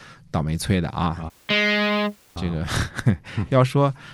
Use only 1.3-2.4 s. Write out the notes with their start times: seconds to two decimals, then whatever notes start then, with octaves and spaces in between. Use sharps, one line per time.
1.50 G#3